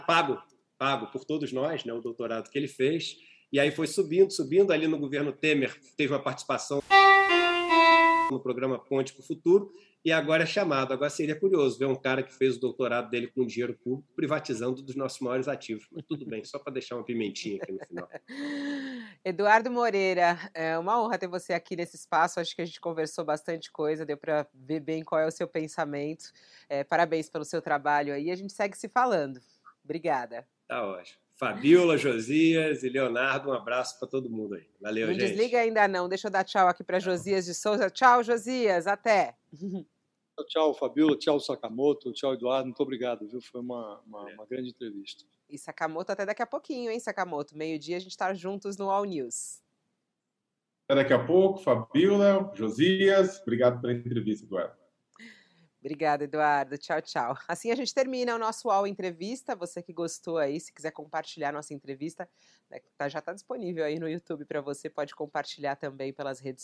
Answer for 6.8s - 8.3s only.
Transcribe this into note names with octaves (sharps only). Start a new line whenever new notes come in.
G4
F4
E4